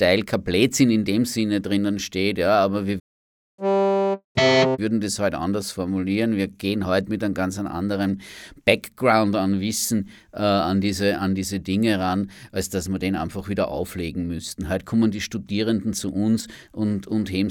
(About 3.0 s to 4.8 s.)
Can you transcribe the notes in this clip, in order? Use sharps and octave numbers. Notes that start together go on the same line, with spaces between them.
G3
C3 G#4 E5